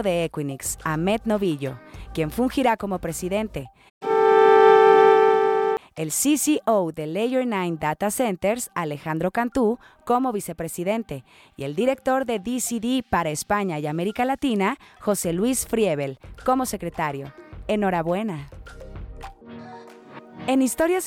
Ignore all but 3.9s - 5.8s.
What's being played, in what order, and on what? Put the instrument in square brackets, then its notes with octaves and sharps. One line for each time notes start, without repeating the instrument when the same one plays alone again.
[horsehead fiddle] G4 A4